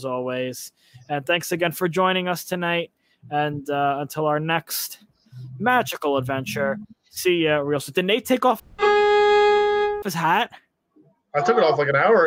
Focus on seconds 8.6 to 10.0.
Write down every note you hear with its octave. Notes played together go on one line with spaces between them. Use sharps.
G#4